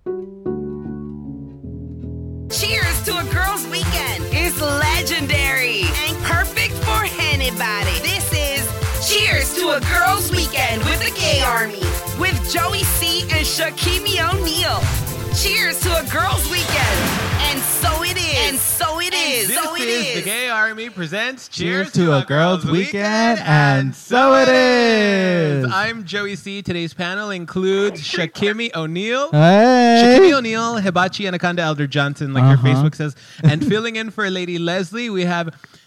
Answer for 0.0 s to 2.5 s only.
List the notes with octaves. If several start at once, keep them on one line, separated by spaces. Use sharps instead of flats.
G3 F#4
D2 F#4
D2
C#3
E1
E1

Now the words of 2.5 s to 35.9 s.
Cheers to a girl's weekend. It's legendary and perfect for anybody. This is Cheers to a girl's weekend with the gay army with Joey C and Shakimi O'Neal. Cheers to a girl's weekend. And so it is. And so it is. This so it is, is. the Gay Army presents Cheers to a Girls' Weekend, and so it is. I'm Joey C. Today's panel includes Shakimi O'Neal. Hey. Shakimi O'Neal, Hibachi Anaconda Elder Johnson, like your Uh-huh. Facebook says. And filling in for Lady Leslie, we have